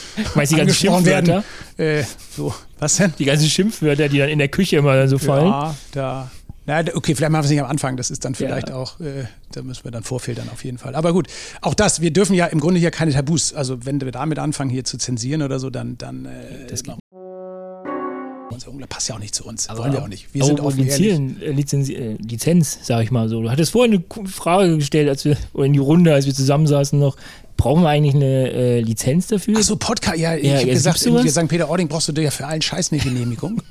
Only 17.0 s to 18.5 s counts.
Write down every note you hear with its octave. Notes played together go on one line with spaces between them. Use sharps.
F#3
C4 D4 F#4 C#5